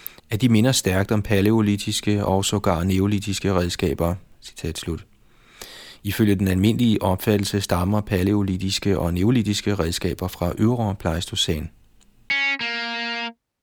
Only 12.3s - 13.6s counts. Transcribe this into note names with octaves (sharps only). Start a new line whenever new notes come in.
C#4
A#3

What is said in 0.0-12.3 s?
at de minder stærkt om paleolitiske og sågar neolitiske redskaber. Citat slut. Ifølge den almindelige opfattelse stammer paleolitiske og neolitiske redskaber fra øvre Pleistocæn.